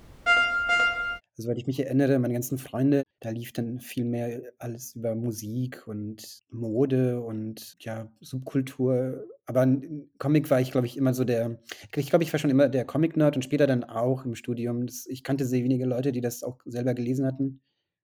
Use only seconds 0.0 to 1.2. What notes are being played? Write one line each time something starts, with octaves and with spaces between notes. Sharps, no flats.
F5
F5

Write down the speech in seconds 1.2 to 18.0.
Also, weil ich mich erinnere, meine ganzen Freunde, da lief dann viel mehr alles über Musik und Mode und ja, Subkultur. Aber Comic war ich, glaube ich, immer so der, ich glaube, ich war schon immer der Comic-Nerd und später dann auch im Studium. Ich kannte sehr wenige Leute, die das auch selber gelesen hatten.